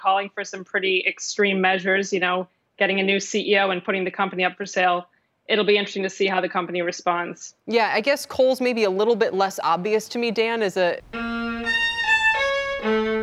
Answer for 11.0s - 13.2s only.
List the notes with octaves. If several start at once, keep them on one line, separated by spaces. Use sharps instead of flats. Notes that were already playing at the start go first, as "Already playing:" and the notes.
A#3
A#5
A5
C#5
A3